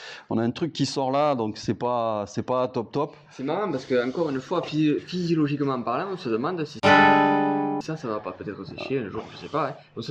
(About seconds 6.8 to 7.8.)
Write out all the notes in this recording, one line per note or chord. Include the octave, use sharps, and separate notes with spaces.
D3 G3 G#3 A4 B4